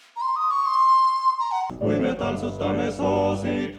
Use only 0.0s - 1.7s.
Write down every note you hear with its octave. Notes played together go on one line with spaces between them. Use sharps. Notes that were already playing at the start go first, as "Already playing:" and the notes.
A#5
C6
D#6
C#6
C6
A#5
F#5